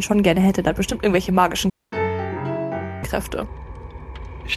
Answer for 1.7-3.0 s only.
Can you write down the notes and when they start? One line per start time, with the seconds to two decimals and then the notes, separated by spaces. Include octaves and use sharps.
1.92 F#2 A4
2.19 G4
2.32 C#3 F#3
2.45 E4
2.71 F#2 G4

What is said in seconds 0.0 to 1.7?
schon gerne hätte, da hat bestimmt irgendwelche magischen